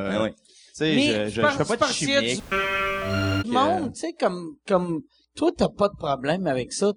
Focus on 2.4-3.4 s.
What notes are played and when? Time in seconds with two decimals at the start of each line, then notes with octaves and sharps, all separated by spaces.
2.52 G3
3.02 G2 E5 F6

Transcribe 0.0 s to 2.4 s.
euh, Ben oui. tu sais, mais je, je, fais pas de parce qu'il y a chimique.